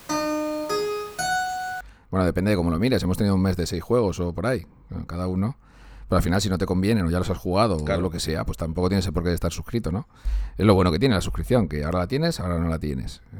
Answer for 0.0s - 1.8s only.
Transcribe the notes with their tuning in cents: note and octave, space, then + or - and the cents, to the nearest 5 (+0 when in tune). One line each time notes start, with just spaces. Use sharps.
D#4 -40
G#4 +5
F#5 +0